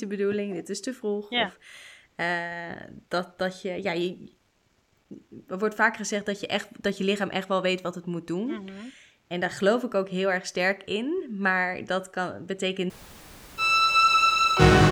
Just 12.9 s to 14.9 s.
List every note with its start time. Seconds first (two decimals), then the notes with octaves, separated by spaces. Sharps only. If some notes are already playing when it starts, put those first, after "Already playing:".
13.59 E6
14.60 C2 G#2 D#3 F#4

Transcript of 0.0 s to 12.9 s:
de bedoeling, dit is te vroeg. Ja. Of eh, dat, dat je, ja, je, er wordt vaak gezegd dat je, echt, dat je lichaam echt wel weet wat het moet doen. Mhm. En daar geloof ik ook heel erg sterk in. Maar dat kan, betekent